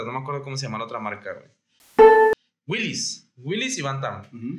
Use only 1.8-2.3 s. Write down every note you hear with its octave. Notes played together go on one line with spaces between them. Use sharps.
A4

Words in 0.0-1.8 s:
No me acuerdo cómo se llama la otra marca, güey.